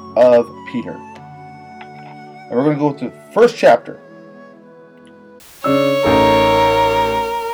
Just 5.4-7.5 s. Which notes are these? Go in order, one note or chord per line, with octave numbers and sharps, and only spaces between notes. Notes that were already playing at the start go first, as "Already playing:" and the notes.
C#3 D4 C#5 E6
A1 D#4 A4 A#4